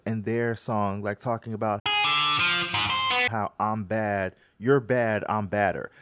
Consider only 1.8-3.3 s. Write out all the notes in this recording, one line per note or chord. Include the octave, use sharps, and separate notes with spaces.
G#4
D3
F3
G#2
C5
B3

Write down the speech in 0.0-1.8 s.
and their song like talking about